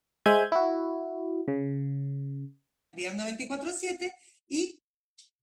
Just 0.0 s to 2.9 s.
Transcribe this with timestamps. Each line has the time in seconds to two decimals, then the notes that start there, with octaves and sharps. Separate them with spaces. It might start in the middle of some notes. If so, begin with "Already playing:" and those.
0.26 G#3 C5 E5 G#5 G6 G#6
0.52 E4 F#4
1.48 C#3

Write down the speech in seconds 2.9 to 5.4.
Criando 24-7 y